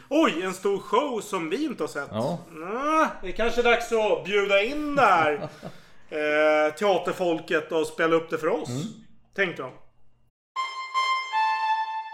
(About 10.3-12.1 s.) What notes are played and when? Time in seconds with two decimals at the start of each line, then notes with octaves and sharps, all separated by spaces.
10.57 C6
10.95 C6
11.33 A5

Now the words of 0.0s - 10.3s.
Oj, en stor show som vi inte har sett. Ja. Nä, det är kanske är dags att bjuda in det här eh, teaterfolket och spela upp det för oss. Tänkte de.